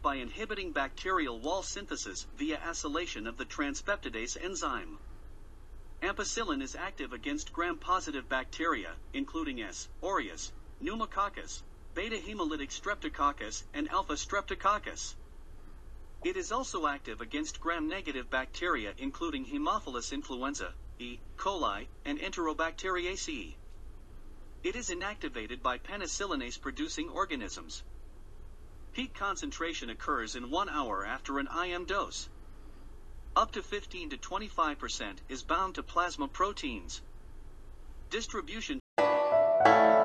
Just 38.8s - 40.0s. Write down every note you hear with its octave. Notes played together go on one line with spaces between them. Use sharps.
D4 F#4 B4 D5
E5
F#5
A3 C#4 E4 A4 F5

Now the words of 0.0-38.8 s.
by inhibiting bacterial wall synthesis via acylation of the transpeptidase enzyme. Ampicillin is active against gram-positive bacteria, including S. aureus, pneumococcus, beta hemolytic streptococcus, and alpha streptococcus. It is also active against gram-negative bacteria including Haemophilus influenza, E. coli, and Enterobacteriaceae. It is inactivated by penicillinase producing organisms. Peak concentration occurs in one hour after an IM dose. Up to 15 to 25% is bound to plasma proteins. Distribution